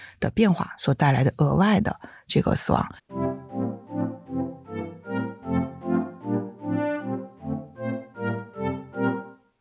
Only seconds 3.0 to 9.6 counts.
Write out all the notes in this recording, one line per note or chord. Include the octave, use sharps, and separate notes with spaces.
F2 C3 G3 E4
A2 G3 A#3 C4
A2 F3 C4 D4
F2 C3 E3 C4
G2 E3 A#3 A4
A2 G3 C4 A#4
F2 C3 F3 A3 C4 A4
G2 F3 A3 C4 F4
A#2 G3 A#3 D4
A2 F3 C4 D4
A#2 G3 C4
F2 D3 A3 C4
A#2 A3 C4 C5
A2 G3 A#3 A#4
F2 C3 G3 A4
A#2 G3 C4 A#4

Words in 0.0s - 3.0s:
的变化所带来的额外的这个死亡。